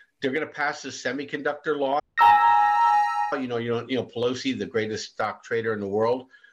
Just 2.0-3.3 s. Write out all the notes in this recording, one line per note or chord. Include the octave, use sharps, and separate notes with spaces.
G#5 A#5 E6 A#6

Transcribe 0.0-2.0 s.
They're going to pass this semiconductor law.